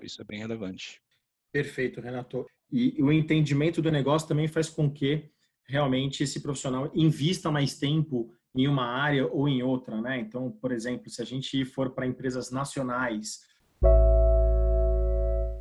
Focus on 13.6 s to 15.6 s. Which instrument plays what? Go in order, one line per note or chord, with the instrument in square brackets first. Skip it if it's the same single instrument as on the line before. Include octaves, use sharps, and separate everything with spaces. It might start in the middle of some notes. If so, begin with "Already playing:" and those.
[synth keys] A1 F#4 C#5 E5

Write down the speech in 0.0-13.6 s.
isso é bem relevante. Perfeito, Renato. E, o entendimento do negócio também faz com que realmente esse profissional invista mais tempo em uma área ou em outra, né? Então, por exemplo, se a gente for para empresas nacionais,